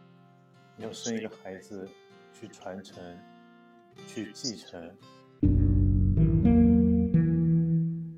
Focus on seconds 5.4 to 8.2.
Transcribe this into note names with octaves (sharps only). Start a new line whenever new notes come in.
F#1 B1 F#2 D4
A1 D#3 E3
E2 F#3 A#3
E3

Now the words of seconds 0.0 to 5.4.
要生一个孩子，去传承、去继承、